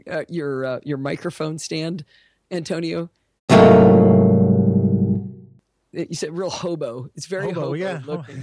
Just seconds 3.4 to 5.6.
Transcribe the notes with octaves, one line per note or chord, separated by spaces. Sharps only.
C2 G#2 F#3 A3 A#3